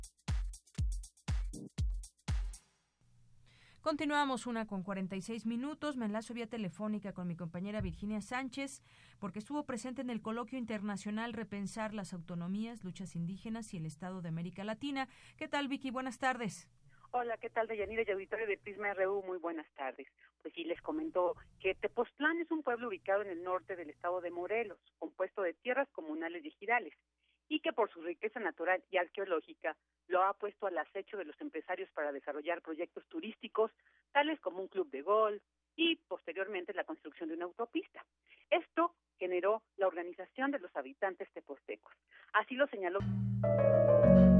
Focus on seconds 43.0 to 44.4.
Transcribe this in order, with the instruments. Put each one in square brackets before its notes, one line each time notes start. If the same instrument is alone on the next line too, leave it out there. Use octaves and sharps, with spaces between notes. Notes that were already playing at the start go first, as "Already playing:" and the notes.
Already playing: [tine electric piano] A#1 A#2 G3
[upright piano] D5 E5
C#5 D#5
D5 E5
C5 D5
[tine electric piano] C#2 C#3 F#3 A#3 [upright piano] C#5 D#5
[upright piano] D#5